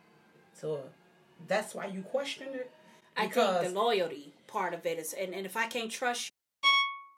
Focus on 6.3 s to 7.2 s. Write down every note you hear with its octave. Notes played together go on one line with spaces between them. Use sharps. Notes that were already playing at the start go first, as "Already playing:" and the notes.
C#6